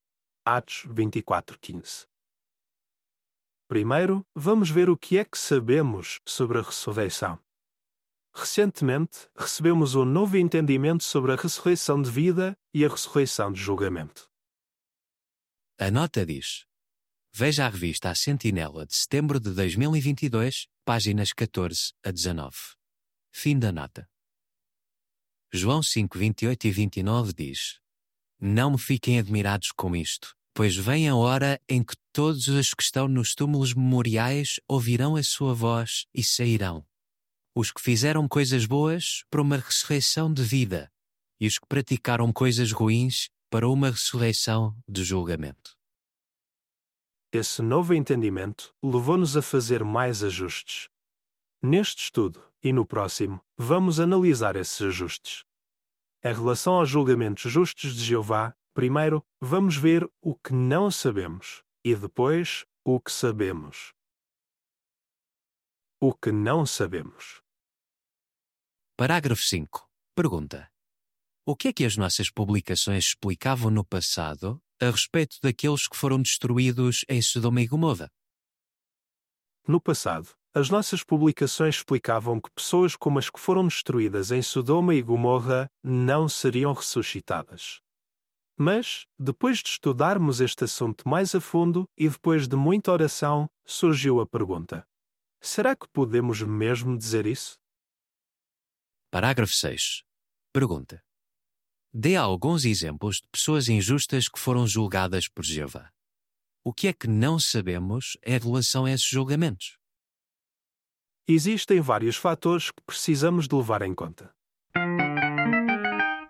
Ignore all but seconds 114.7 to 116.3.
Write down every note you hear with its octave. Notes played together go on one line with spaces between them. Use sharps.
F3 F5
D3 F#5
G5
D3 F#5
F5
A#3
E5
G#3 G5
F#5
D#4
G5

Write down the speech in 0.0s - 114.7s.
Atos 24:15. Primeiro, vamos ver o que é que sabemos sobre a ressurreição. Recentemente, recebemos um novo entendimento sobre a ressurreição de vida e a ressurreição de julgamento. A nota diz: Veja a revista A Sentinela de setembro de 2022, páginas 14 a 19. Fim da nota. João 5, 28 e 29 diz: Não me fiquem admirados com isto, pois vem a hora em que todos os que estão nos túmulos memoriais ouvirão a sua voz e sairão. Os que fizeram coisas boas para uma ressurreição de vida, e os que praticaram coisas ruins para uma ressurreição de julgamento. Esse novo entendimento levou-nos a fazer mais ajustes. Neste estudo e no próximo, vamos analisar esses ajustes. Em relação aos julgamentos justos de Jeová, primeiro vamos ver o que não sabemos e depois o que sabemos. O que não sabemos. Parágrafo 5. Pergunta: O que é que as nossas publicações explicavam no passado a respeito daqueles que foram destruídos em Sodoma e Gomorra? No passado, as nossas publicações explicavam que pessoas como as que foram destruídas em Sodoma e Gomorra não seriam ressuscitadas. Mas, depois de estudarmos este assunto mais a fundo e depois de muita oração, surgiu a pergunta: será que podemos mesmo dizer isso? Parágrafo 6. Pergunta: Dê alguns exemplos de pessoas injustas que foram julgadas por Jeová. O que é que não sabemos em relação a esses julgamentos? Existem vários fatores que precisamos de levar em conta.